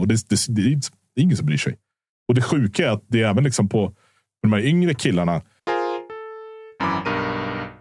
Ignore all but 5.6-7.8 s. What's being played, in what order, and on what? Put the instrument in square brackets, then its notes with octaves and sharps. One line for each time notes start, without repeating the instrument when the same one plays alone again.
[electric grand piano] F4 G#4 A#4 C5 G#5 A#5
A4
G#1 F#2 E3 F#3 B5 D6
B1 G2 A#4 D#7